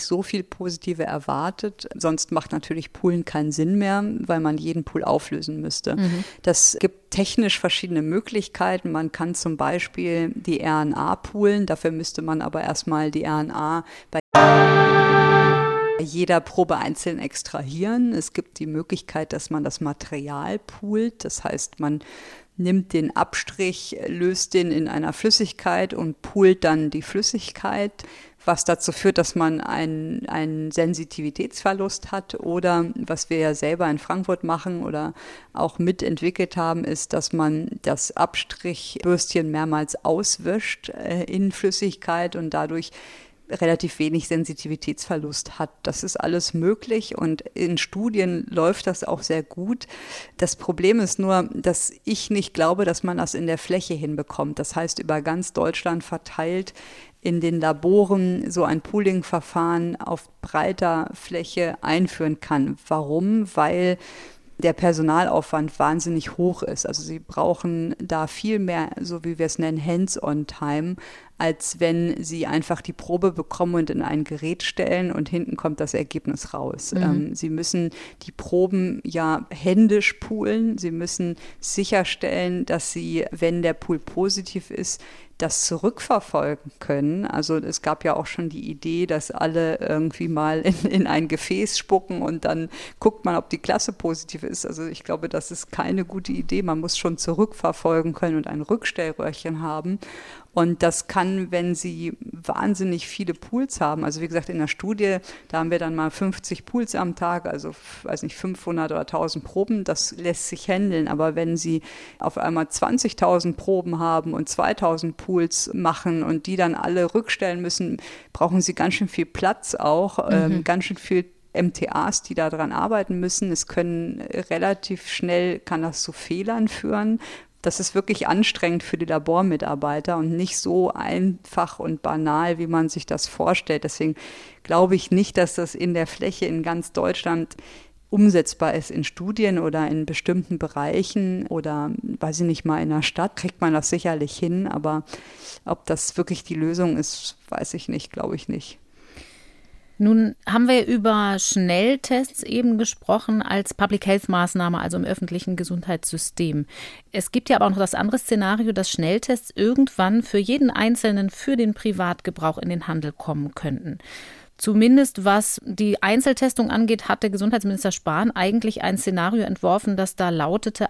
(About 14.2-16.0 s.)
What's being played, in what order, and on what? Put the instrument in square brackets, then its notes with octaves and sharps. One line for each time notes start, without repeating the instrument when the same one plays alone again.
[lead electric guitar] C#2 D3 [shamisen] D4 D#4 F5 [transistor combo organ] G4 [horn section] A4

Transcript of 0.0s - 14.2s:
so viel Positive erwartet. Sonst macht natürlich Poolen keinen Sinn mehr, weil man jeden Pool auflösen müsste. Mhm. Das gibt technisch verschiedene Möglichkeiten. Man kann zum Beispiel die RNA poolen. Dafür müsste man aber erstmal die RNA bei